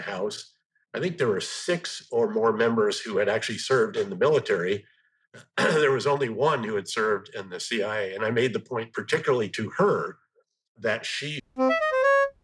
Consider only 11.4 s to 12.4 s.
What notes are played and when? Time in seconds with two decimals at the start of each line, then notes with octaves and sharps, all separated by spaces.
11.58 C4
11.69 E5
11.81 D#5
11.92 C5
12.03 C#5